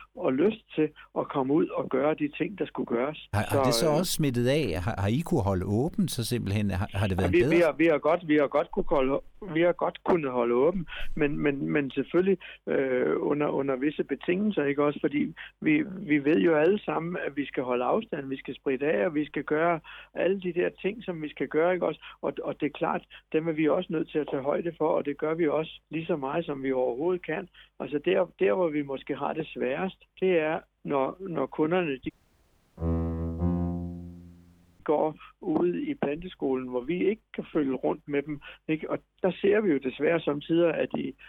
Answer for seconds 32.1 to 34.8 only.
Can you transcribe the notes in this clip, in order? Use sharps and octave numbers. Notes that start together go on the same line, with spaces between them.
E2
F2